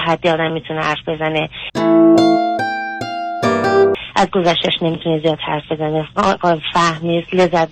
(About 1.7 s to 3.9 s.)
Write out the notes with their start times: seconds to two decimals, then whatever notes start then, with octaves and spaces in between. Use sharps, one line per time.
1.75 E3 A3 E4
2.18 F5
2.59 G5
3.01 F5
3.43 G2 E3 A#3 D5
3.64 G4